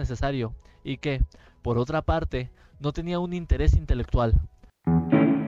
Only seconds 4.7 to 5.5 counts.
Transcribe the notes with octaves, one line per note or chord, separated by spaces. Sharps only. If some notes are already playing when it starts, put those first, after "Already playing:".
E2
D#3 A3 C#4 E4